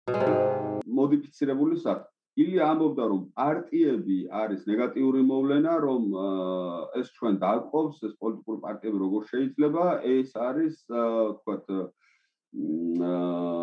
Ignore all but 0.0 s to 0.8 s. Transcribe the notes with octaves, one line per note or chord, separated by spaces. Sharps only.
B2
G#3
C3
G#2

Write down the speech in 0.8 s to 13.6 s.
მოდიფიცირებული სახით. ილია ამბობდა რომ პარტიები არის ნეგატიური მოვლენა, რომ ეს ჩვენ დაყობს, ეს პოლიტიკური პარტიები როგორ შეიძლება, ეს არის თქვათ